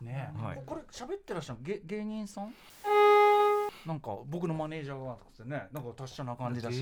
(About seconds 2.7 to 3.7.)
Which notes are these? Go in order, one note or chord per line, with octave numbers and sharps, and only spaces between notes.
G#4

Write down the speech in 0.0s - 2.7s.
ねえ、はい。これ喋ってらっしゃる芸芸人さん？